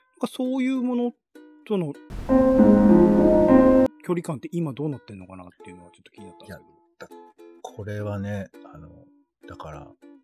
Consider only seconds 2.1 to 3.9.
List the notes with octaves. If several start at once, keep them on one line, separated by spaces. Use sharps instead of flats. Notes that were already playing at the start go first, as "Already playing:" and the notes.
C4
G#2
F3
D#4
C4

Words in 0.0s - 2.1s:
かそういうものとの